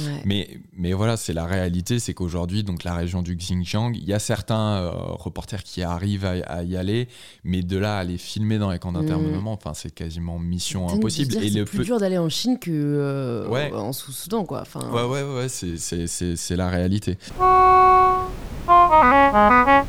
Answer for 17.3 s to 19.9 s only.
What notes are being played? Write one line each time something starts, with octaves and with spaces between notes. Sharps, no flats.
F#4
F4
D#4
B3
C#4
G#3
B3
C#4